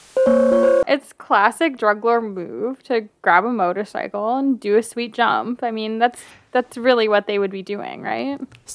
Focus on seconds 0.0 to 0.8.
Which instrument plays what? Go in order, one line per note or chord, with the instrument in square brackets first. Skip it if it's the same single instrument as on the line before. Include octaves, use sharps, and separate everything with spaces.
[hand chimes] C5
A#3 C#5
F4 C#5
C5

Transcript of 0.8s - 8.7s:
It's classic drug lord move to grab a motorcycle and do a sweet jump. I mean, that's that's really what they would be doing, right?